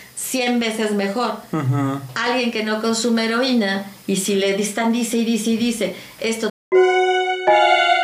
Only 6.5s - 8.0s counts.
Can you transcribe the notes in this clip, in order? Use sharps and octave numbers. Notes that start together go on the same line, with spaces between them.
F#4 C5 F#5
F4 D#5 F5 F#5 G#5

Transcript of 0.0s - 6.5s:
100 veces mejor. Alguien que no consume heroína y si le están dice y dice y dice, esto